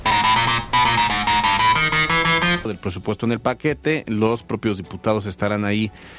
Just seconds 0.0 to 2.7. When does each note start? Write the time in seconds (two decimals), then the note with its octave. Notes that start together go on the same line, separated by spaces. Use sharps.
0.06 A2
0.11 G#2
0.24 A2
0.36 A#2
0.48 A#2
0.73 B2
0.85 A#2
0.97 G#2
1.10 G#2
1.27 G#2
1.44 G2
1.59 A2
1.75 D#3
1.92 D#3
2.10 E3
2.25 E3
2.42 F3